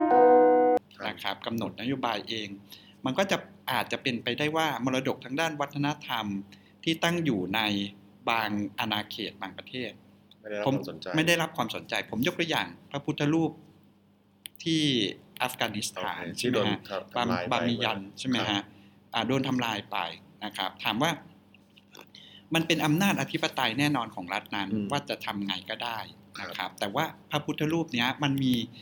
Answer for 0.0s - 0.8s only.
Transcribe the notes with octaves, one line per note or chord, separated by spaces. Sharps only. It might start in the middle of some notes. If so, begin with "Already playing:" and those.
Already playing: D#4 F4
B3 F#5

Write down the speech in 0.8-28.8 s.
ครับนะครับกำหนดนโยบายเองมันก็จะอาจจะเป็นไปได้ว่ามรดกทางด้านวัฒนธรรมที่ตั้งอยู่ในบางอาณาเขตบางประเทศไม่ได้รับผมความสนใจไม่ได้รับความสนใจ ผมยกตัวอย่าง พระพุทธรูปที่อัฟกานิสโอถานเคใช่ที่ไหมโดนฮะครับบาทำลายไปบามิยันใช่ไหมครัฮะบอ่าโดนทำลายไปนะครับ ถามว่ามันเป็นอำนาจอธิปไตยแน่นอนของรัฐนั้นอืมว่าจะทำไงก็ได้ครับนะครับ แต่ว่าพระพุทธรูปเนี้ยมันมี